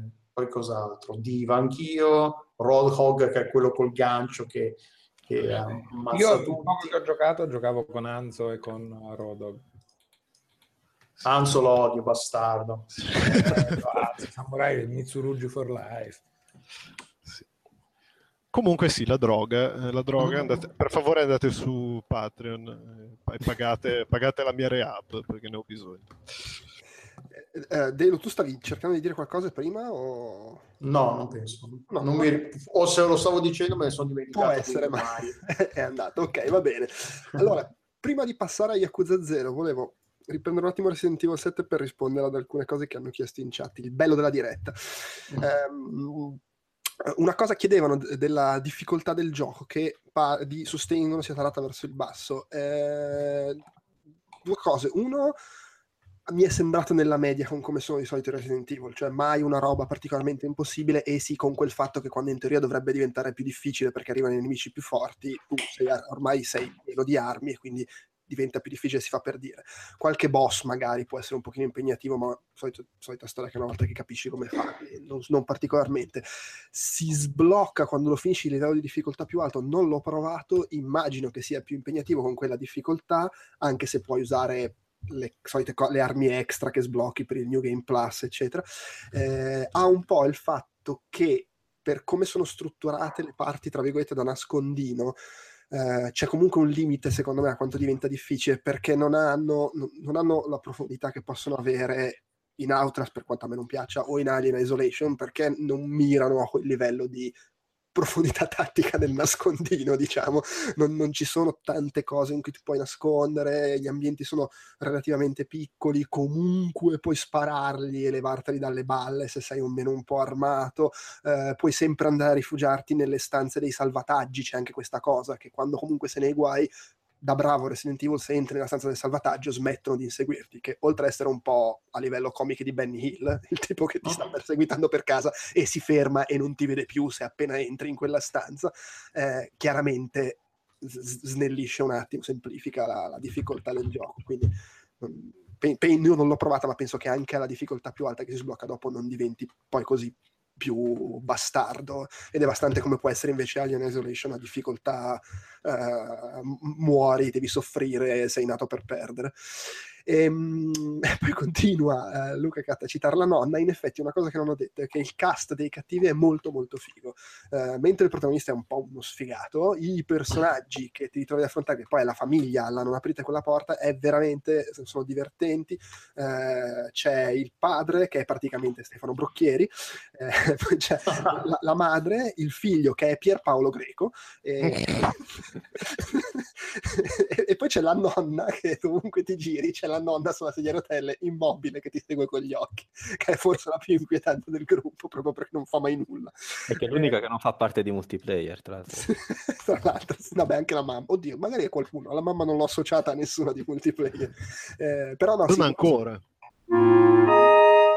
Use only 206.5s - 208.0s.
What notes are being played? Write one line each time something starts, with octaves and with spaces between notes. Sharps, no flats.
A2 A#3 C4 E4 F4
G#4 D#5 A#5 D#6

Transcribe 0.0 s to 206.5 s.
poi cos'altro? Diva anch'io, Roadhog, che è quello col gancio che che Io tutti. poco che ho giocato giocavo con Anzo e con Rodog. Anzo lo odio, bastardo. Anzo, Samurai Mitsurugi for life. Comunque sì, la droga, eh, la droga Mm. andate- per favore andate su Patreon eh, e pagate, pagate la mia rehab perché ne ho bisogno. Eh, eh, Delo, tu stavi cercando di dire qualcosa prima o... No, non penso. No, Non no. mi- O se lo stavo dicendo me ne sono dimenticato. Può essere, ma è andato. Ok, va bene. Allora, prima di passare a Yakuza 0, volevo riprendere un attimo Resident Evil 7 per rispondere ad alcune cose che hanno chiesto in chat. Il bello della diretta. Ehm, una cosa chiedevano della difficoltà del gioco che pa- di sostengono sia tarata verso il basso. Eh, due cose. Uno, mi è sembrato nella media con come sono di solito i Resident Evil, cioè mai una roba particolarmente impossibile e sì con quel fatto che quando in teoria dovrebbe diventare più difficile perché arrivano i nemici più forti, tu sei, ormai sei pieno di armi e quindi diventa più difficile, si fa per dire. Qualche boss magari può essere un pochino impegnativo, ma solito, solita storia che una volta che capisci come farli, non, non particolarmente. Si sblocca quando lo finisci il livello di difficoltà più alto, non l'ho provato, immagino che sia più impegnativo con quella difficoltà, anche se puoi usare le solite co- le armi extra che sblocchi per il New Game Plus, eccetera. Eh, ha un po' il fatto che per come sono strutturate le parti, tra virgolette, da nascondino, eh, c'è comunque un limite, secondo me, a quanto diventa difficile, perché non hanno, non- hanno la profondità che possono avere in Outlast, per quanto a me non piaccia, o in Alien Isolation, perché non mirano a quel livello di profondità tattica del nascondino, diciamo. Non, non ci sono tante cose in cui ti puoi nascondere, gli ambienti sono relativamente piccoli, comunque puoi spararli e levarteli dalle balle se sei un meno un po' armato, eh, puoi sempre andare a rifugiarti nelle stanze dei salvataggi, c'è anche questa cosa che quando comunque se ne guai, da bravo Resident Evil se entri nella stanza del salvataggio smettono di inseguirti, che oltre ad essere un po' a livello comico di Benny Hill, il tipo che ti sta perseguitando per casa e si ferma e non ti vede più se appena entri in quella stanza, eh, chiaramente s- snellisce un attimo, semplifica la, la difficoltà del gioco. Quindi pe- pe- io non l'ho provata, ma penso che anche alla difficoltà più alta che si sblocca dopo non diventi poi così più bastardo e devastante come può essere invece Alien Isolation a difficoltà eh, muori, devi soffrire, sei nato per perdere Ehm, E, poi continua eh, Luca Catta a citare la nonna. In effetti, una cosa che non ho detto è che il cast dei cattivi è molto, molto figo. Eh, mentre il protagonista è un po' uno sfigato, i personaggi che ti ritrovi ad affrontare, che poi è la famiglia, la non aprite quella porta, è veramente sono divertenti. Eh, c'è il padre che è praticamente Stefano Brocchieri, eh, poi c'è la, la madre, il figlio che è Pierpaolo Greco. E... e, e poi c'è la nonna che dovunque ti giri, c'è la nonna sulla sedia a rotelle immobile che ti segue con gli occhi, che è forse la più inquietante del gruppo proprio perché non fa mai nulla. Perché è l'unica che non fa parte di multiplayer, tra l'altro. Tra l'altro, vabbè, anche la mamma. Oddio, magari è qualcuno. La mamma non l'ho associata a nessuna di multiplayer. Eh, però no, Non sì, ancora.